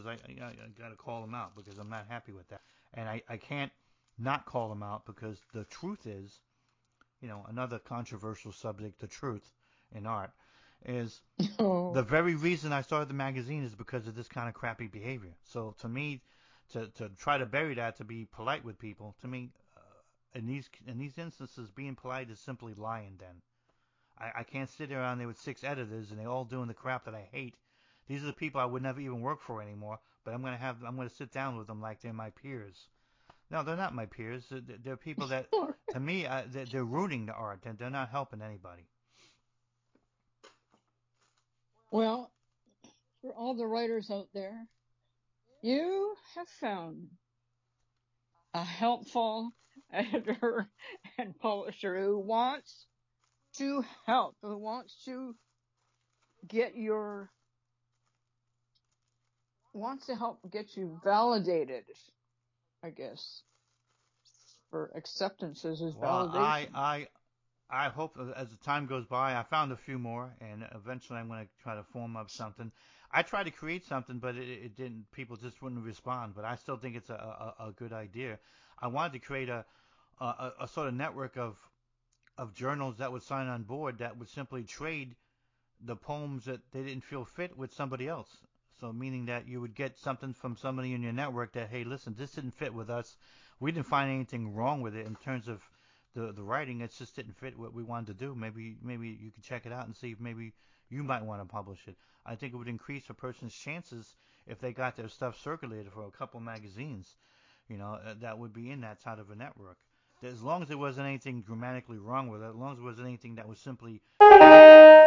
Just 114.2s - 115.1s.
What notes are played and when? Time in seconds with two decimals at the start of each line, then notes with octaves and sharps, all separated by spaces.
114.21 G#4
114.31 G4
114.41 D#4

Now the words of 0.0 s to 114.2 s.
I I, I got to call them out because I'm not happy with that, and I I can't not call them out because the truth is, you know, another controversial subject, the truth in art, is Oh, the very reason I started the magazine is because of this kind of crappy behavior. So to me, to to try to bury that, to be polite with people, to me, uh, in these in these instances, being polite is simply lying. Then I, I can't sit around there with six editors and they all doing the crap that I hate. These are the people I would never even work for anymore. But I'm gonna have I'm gonna sit down with them like they're my peers. No, they're not my peers. They're, they're people that, to me, uh, they're, they're ruining the art. They're, they're not helping anybody. Well, for all the writers out there, you have found a helpful editor and publisher who wants to help, who wants to get your wants to help get you validated, I guess. For acceptances as Well, validation. I, I, I hope as the time goes by, I found a few more, and eventually I'm going to try to form up something. I tried to create something, but it, it didn't. People just wouldn't respond. But I still think it's a, a, a good idea. I wanted to create a, a, a sort of network of of journals that would sign on board that would simply trade the poems that they didn't feel fit with somebody else. So meaning that you would get something from somebody in your network that, hey, listen, this didn't fit with us. We didn't find anything wrong with it in terms of the the writing. It just didn't fit what we wanted to do. Maybe maybe you could check it out and see if maybe you might want to publish it. I think it would increase a person's chances if they got their stuff circulated for a couple magazines. You know, uh, that would be in that side of a network. As long as there wasn't anything grammatically wrong with it, as long as there wasn't anything that was simply